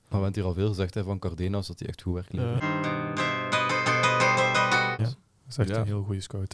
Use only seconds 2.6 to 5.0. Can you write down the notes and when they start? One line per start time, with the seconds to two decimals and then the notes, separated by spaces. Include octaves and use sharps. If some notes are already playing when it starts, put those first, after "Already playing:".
Already playing: G2 D#3 C5 E5
2.84 B2
3.17 B2 C5 E5
3.52 B2 B4 D#5
3.69 A4 C5
3.86 B2 A4 C5
4.03 B4 D#5
4.20 G3 A4 C5
4.37 C5 E5
4.54 G3 B4 D#5
4.71 F#4 A4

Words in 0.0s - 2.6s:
Maar we hebben hier al veel gezegd hè, van Cardenas, dat hij echt goed werk levert.